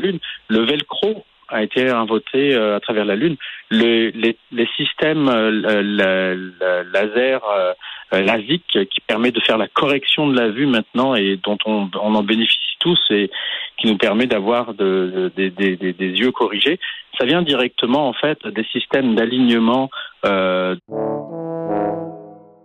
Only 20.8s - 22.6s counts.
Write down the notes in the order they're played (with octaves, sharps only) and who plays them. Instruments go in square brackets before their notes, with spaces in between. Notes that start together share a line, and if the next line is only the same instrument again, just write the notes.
[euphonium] A2 [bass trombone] D3
[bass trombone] E3
[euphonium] G#2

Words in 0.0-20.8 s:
Lune. Le velcro a été inventé à travers la Lune. les, les, systèmes laser LASIK qui permet de faire la correction de la vue maintenant et dont on, on en bénéficie tous et qui nous permet d'avoir de, des yeux corrigés, ça vient directement en fait des systèmes d'alignement euh,